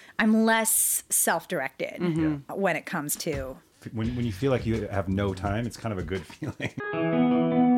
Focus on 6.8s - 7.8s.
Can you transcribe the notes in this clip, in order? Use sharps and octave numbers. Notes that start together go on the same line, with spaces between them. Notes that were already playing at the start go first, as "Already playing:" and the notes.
Already playing: G#4
E3
B3
E3
B3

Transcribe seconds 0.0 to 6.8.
I'm less self directed Yeah. when it comes to, When, when you feel like you have no time, it's kind of a good feeling.